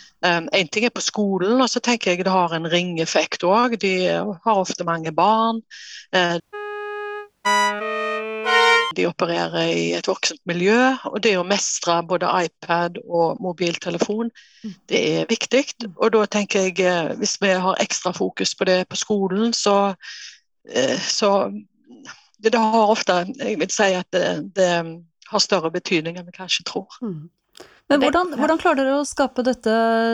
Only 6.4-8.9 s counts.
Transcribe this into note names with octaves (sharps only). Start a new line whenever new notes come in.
G#4
G#3 B5
A3 D#5
A#4 F#5 C6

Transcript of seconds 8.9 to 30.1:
de opererer i et voksent miljø. Og det å mestre både iPad og mobiltelefon, mm. det er viktig. Og da tenker jeg, uh, hvis vi har ekstra fokus på det på skolen, så, uh, så det, det, har ofte Jeg vil si at det, det har større betydning enn vi kanskje tror. Mm. Men hvordan, hvordan, klarer dere å skape dette